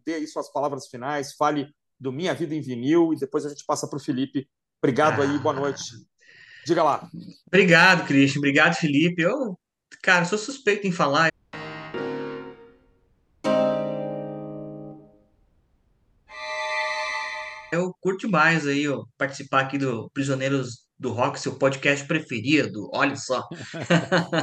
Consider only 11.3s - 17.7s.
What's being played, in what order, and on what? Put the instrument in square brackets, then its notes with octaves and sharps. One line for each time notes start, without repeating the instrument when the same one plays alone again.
[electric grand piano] A1 D#3 A#6
[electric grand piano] A2 D3 [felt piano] C4 C#4 F#4 [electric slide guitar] A#4
[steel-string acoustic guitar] D3 G#3 C4 D#4 G4 D5
[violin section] D#5 A5 C6 D6 B6 C7